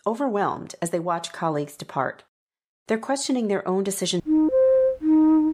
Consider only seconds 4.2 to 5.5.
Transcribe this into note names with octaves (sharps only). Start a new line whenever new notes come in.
D#4
C5
D#4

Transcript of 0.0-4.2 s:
overwhelmed as they watch colleagues depart. They're questioning their own decision